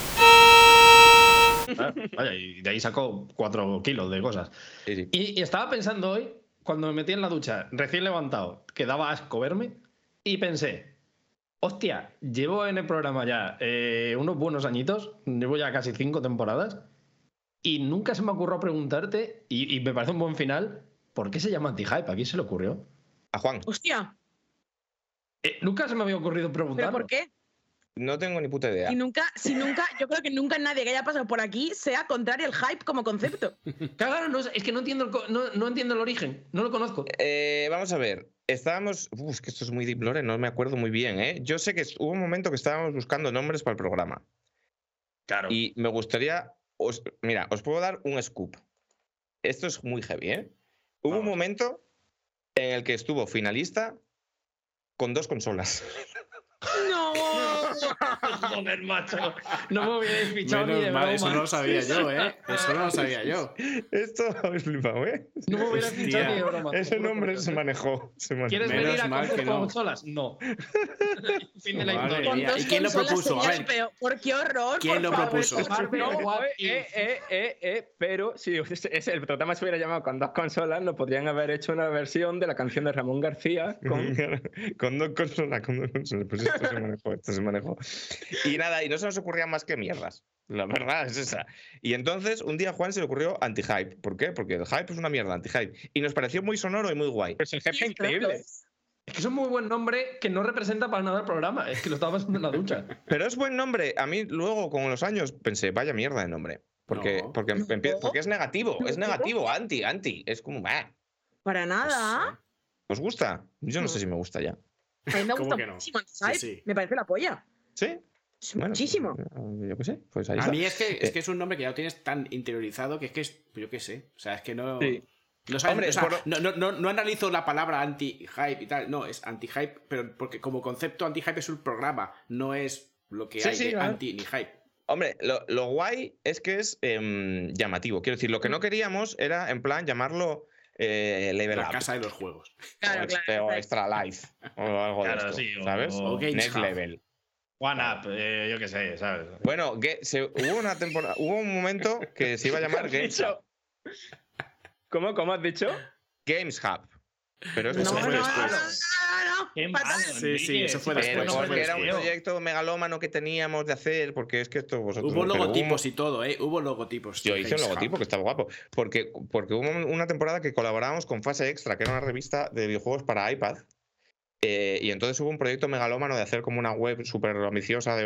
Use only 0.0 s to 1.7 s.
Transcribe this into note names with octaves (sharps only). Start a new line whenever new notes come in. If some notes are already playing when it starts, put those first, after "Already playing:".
A#4 E6